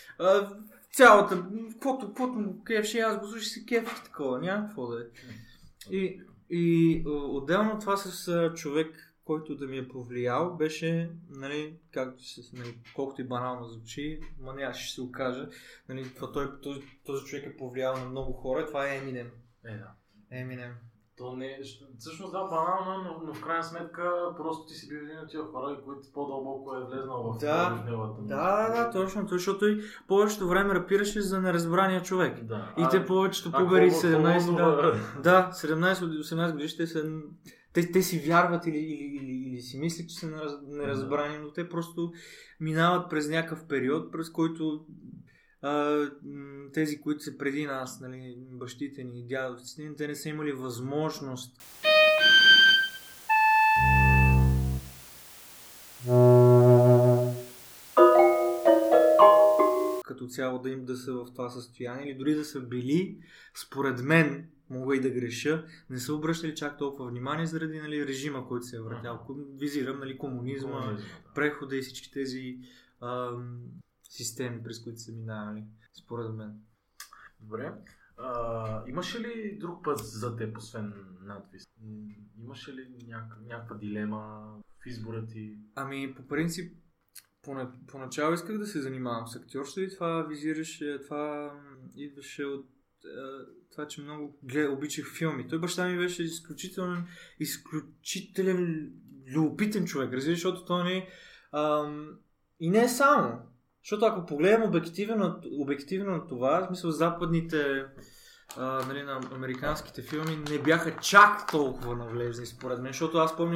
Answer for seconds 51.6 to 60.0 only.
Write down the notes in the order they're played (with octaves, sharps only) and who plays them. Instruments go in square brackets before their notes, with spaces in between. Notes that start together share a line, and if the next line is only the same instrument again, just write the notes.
[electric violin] D#5
G6
[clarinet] A5
[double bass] C2
[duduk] B2
[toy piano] F4 B4 C5 D#5 B5 D#6
F5 G5
E4 C#5 D5 E5
A#4 B4 D#5 F5
G4 D#5 G#5 A#5 C6 C#6
D#4 F#4 G4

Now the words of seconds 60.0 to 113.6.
като цяло да им да са в това състояние или дори да са били, според мен, мога и да греша, не са обръщали чак толкова внимание заради нали, режима, който се е въртял. Визирам нали, комунизма, Комунизма, да. прехода и всички тези ам, системи, през които са минавали, според мен. Добре. А, имаше ли друг път за теб, освен надвис? Имаше ли няк... някаква дилема в избора ти? Ами, по принцип, пона- поначало исках да се занимавам с актьорство и това визираше, това идваше от е, това, че много глед, обичах филми. Той баща ми беше изключителен, изключителен любопитен човек, разбираш, защото той не ам, и не е само. Защото ако погледнем обективно, обективно на това, в смисъл западните а, нали, на американските филми не бяха чак толкова навлезли според мен, защото аз помня,